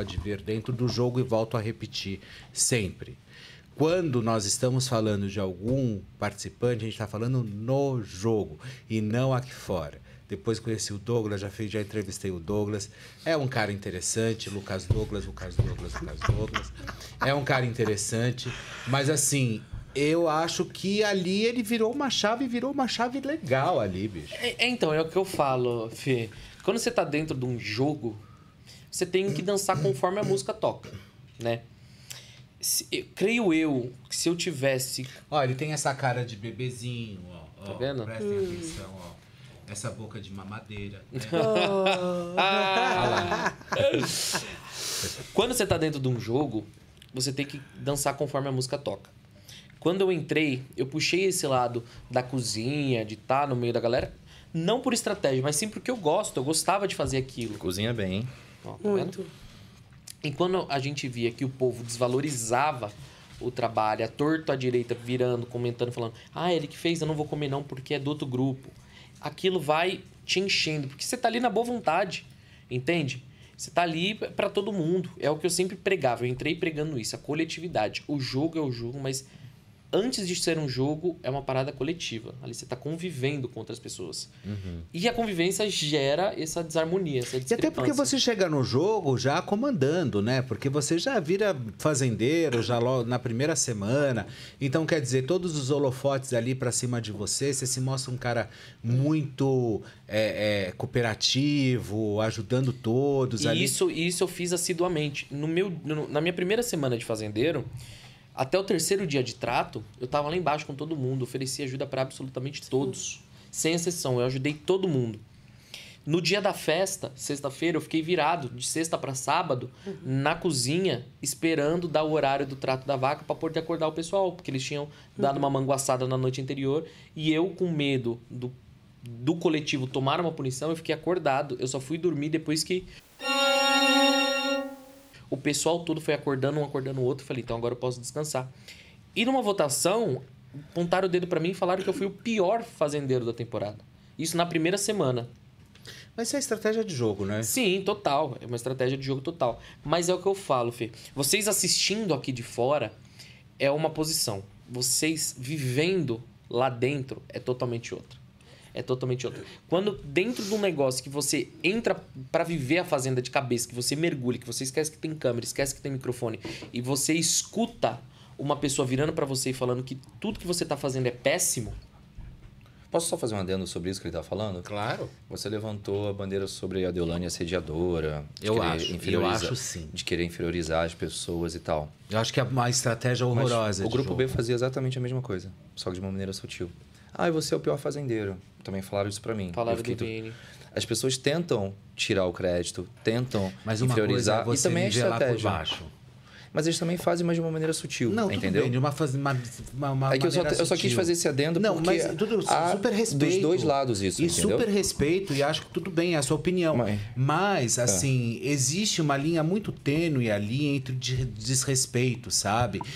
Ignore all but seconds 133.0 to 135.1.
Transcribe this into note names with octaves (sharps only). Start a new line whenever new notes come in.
C4 C#4 C#5 F6 A#6